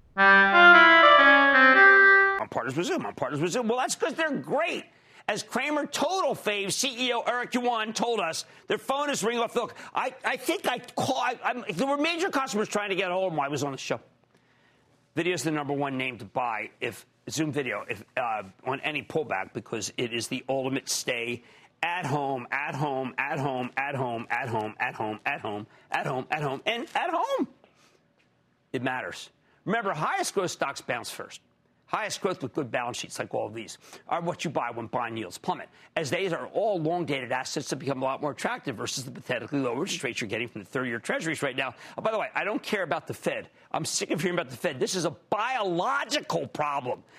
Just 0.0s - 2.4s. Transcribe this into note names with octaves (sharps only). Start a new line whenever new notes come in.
G3
F4
E4
D5
C#4
C4
G4